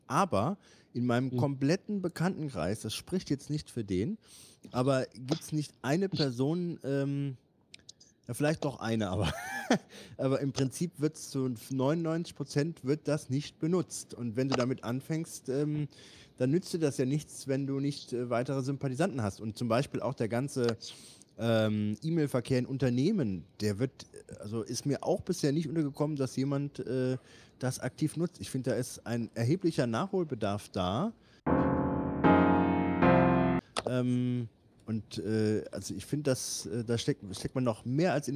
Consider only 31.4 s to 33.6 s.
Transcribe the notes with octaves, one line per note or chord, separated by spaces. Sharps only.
F1 D#2 C#3 F#3 C4
F#2 F3 A#3 D#4 G#4
C2 C3 F3 C4